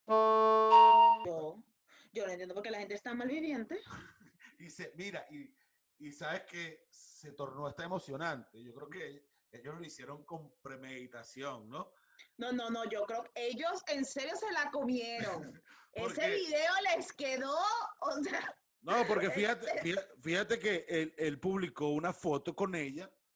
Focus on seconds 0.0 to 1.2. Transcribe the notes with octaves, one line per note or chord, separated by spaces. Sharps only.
A3
A#5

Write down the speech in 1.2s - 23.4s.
yo, yo no entiendo por qué la gente está malviviente. Y se, mira, y, y sabes que se tornó hasta emocionante. Yo creo que ellos lo hicieron con premeditación, ¿no? No, no, no, yo creo que ellos en serio se la comieron. ¿Por Ese video les quedó, o sea, No, porque fíjate, fíjate, fíjate que él, él publicó una foto con ella